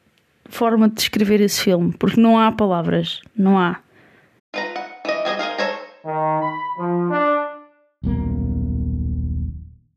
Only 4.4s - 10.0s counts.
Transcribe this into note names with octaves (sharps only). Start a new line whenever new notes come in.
F4 B4 A#5
F#5
E3 D#5
G3 G#4 C5 D#5
G#4 A#4 C5 F5
A4 C5 C#5 G#5 A#5
D#3
B5
F3
D4
D#1 B1 A#3